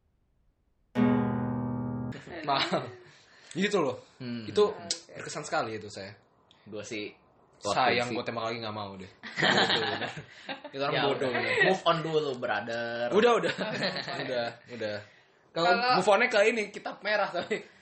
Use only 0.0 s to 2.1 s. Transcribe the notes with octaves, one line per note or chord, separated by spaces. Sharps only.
D#2 G#2 B2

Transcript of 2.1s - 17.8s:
Mahal. Gitu loh. Hmm. itu berkesan sekali itu saya. Gue sih sayang gue tembak lagi nggak mau deh. Itu orang Ya bodoh udah. bener. Move on dulu, brother. udah udah. Udah udah. Kalau Kalau- move on-nya ke ini kitab merah tapi.